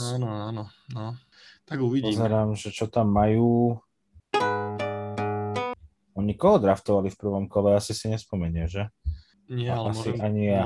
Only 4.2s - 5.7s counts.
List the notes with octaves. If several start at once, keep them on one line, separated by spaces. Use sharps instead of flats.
G#4
G#2 B4
G#2 D5
G#2
B3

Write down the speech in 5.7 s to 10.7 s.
Oni koho draftovali v prvom kole? Asi si nespomenie, že? Nie, ale môžem, ani ja.